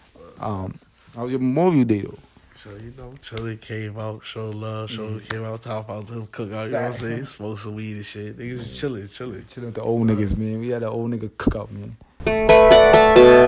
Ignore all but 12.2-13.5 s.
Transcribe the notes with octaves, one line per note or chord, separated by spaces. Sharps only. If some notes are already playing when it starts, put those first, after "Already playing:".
A3
A3 B4 E5
A3 D5 F#5
A3 E5 A5
B2 E5 A5